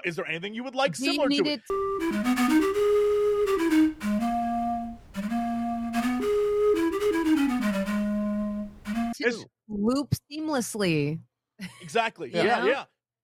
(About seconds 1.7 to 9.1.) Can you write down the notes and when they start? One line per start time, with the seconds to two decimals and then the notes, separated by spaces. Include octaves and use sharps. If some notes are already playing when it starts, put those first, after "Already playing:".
Already playing: G4
2.00 E4
2.12 G#3
2.24 B3
2.36 B3
2.49 D#4
2.61 G4
2.73 G#4
3.46 G4
3.58 E4
3.70 D#4
4.02 G#3
4.20 A#3
5.15 G3
5.22 G#3
5.29 A#3
5.93 A#3
6.02 B3
6.21 G#4
6.75 E4
6.92 G4
7.00 G#4
7.12 E4
7.25 D#4
7.36 C#4
7.48 B3
7.61 G#3
7.73 G3
7.86 G#3
8.86 G#3
8.95 A#3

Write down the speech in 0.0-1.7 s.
Is there anything you would like Do similar need to it it?